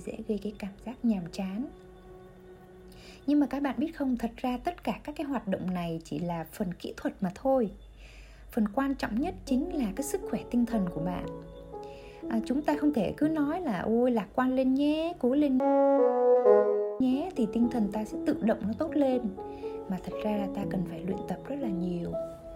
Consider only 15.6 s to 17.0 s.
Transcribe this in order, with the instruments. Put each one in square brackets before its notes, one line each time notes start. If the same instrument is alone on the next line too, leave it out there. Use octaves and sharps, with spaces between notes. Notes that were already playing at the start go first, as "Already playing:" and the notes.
Already playing: [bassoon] C#4
B3
B3
G#3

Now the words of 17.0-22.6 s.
nhé thì tinh thần ta sẽ tự động nó tốt lên. Mà thật ra là ta cần phải luyện tập rất là nhiều.